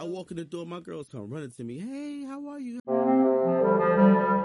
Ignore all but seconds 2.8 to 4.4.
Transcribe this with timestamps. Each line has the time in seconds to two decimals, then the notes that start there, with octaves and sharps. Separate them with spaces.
2.88 C3 A#3
3.05 C4
3.24 C3
3.42 F3
3.60 D2 G3
3.78 F3
3.96 D2 G3
4.15 G3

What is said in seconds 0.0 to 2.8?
I walk in the door, my girls come running to me. Hey, how are you?